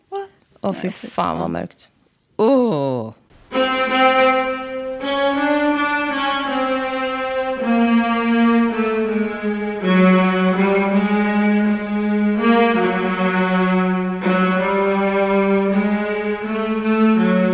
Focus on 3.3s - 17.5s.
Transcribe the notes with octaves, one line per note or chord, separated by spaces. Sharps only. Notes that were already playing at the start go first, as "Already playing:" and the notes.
C4
C4
C#4
D4
D4
C#4
C4
A#3
A3
G#3
F#3
G3
G#3
G#3
A#3
F#3
F#3
G3
G#3
A3
A3
F#3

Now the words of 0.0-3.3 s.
Va? Åh fy fan vad mörkt. Oh,